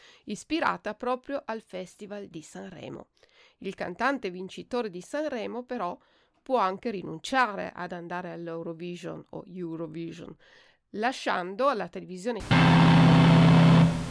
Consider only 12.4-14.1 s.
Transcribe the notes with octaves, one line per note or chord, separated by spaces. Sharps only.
E2 C3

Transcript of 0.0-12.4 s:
ispirata proprio al Festival di Sanremo. Il cantante vincitore di Sanremo però può anche rinunciare ad andare all'Eurovision o Eurovision, lasciando alla televisione